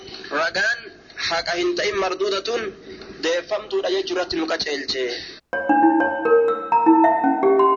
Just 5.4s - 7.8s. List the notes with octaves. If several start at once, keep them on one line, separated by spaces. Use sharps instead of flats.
C#5
D4
E4
C#5
A#4
E6
A#5
E4
E5
C#4
G4
C6